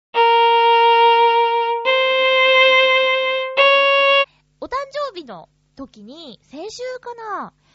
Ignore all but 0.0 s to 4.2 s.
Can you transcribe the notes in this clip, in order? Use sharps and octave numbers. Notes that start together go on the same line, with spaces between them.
A#4
C5
C#5